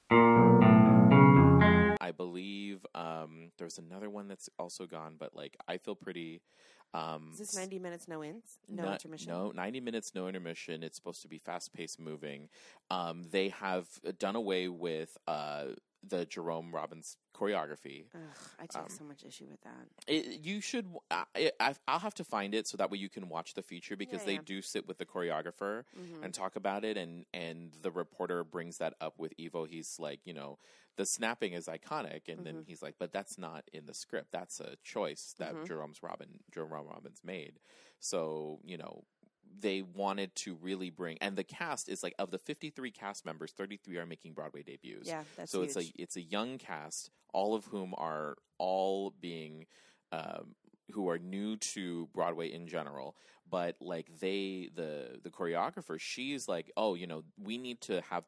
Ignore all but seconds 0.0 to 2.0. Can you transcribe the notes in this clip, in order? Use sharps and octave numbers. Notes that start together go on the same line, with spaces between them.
A#2
B1
A2
B1
C#3
F2
G#3